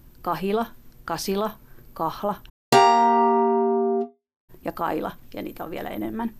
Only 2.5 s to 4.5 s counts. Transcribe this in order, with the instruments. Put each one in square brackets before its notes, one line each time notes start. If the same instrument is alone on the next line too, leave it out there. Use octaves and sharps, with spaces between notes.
[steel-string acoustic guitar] A#3 G4 A#5